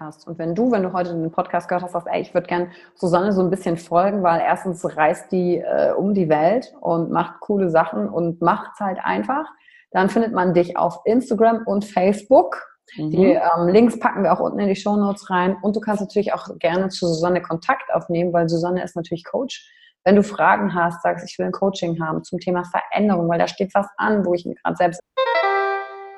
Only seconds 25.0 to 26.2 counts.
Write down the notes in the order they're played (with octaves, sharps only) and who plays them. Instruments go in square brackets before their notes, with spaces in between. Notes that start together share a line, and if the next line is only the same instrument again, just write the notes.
[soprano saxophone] C5
A#4
E5
G4